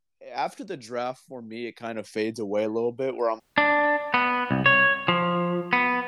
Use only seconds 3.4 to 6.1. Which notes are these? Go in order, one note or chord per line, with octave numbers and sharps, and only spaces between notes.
D4
B3
C2
C#5
F3
B3